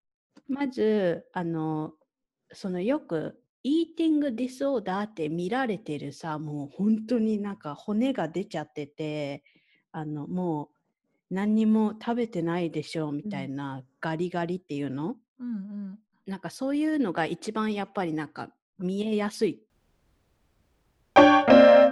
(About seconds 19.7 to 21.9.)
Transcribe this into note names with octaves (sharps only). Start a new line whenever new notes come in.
D4 C#5 G5
A#3 C4 D5 D#5 F5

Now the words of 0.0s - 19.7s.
まず、あの、そのよく、イーティングディスオーダーって見られてるさ、もう本当になんか骨が出ちゃってて、あの、もう何にも食べてないでしょうみたいなガリガリっていうの、うんうん。なんかそういうのが一番やっぱりなんか見えやすい。